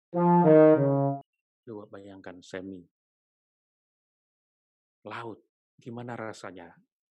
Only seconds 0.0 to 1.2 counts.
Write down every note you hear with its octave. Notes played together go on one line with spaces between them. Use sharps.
F3
D#3
C#3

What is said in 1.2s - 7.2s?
coba bayangkan semi. Laut, gimana rasanya